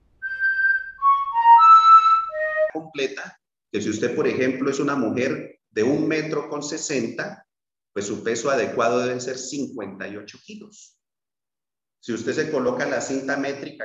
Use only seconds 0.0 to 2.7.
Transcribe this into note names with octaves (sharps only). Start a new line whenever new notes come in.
G6
C#6
A#5
E6
D#5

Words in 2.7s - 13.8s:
completa, que si usted, por ejemplo, es una mujer de un metro con 60, pues su peso adecuado debe ser 58 kilos. Si usted se coloca la cinta métrica